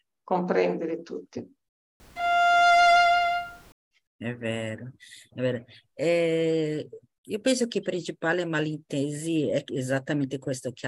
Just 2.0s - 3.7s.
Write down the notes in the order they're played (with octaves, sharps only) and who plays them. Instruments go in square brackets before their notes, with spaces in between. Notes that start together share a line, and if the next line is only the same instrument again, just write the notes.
[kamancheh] F5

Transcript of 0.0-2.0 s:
comprendere tutti.